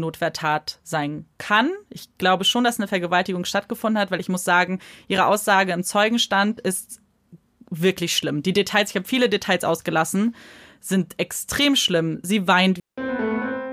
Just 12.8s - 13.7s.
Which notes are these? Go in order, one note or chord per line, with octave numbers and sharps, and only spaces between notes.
C4
B3
A3
B3
C4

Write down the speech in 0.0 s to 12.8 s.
Notwehrtat sein kann. Ich glaube schon, dass eine Vergewaltigung stattgefunden hat, weil ich muss sagen, ihre Aussage im Zeugenstand ist wirklich schlimm. Die Details, ich habe viele Details ausgelassen, sind extrem schlimm. Sie weint